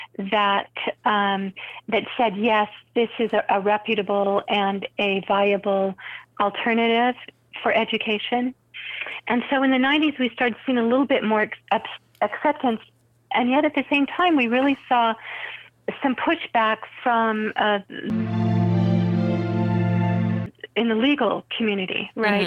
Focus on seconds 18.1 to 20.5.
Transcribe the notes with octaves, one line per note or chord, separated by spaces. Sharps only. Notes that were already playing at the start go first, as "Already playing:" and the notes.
Already playing: A2 F3 A3
F5 A5
A2 F3 A3 D5 G5
C5 F5
F5 A5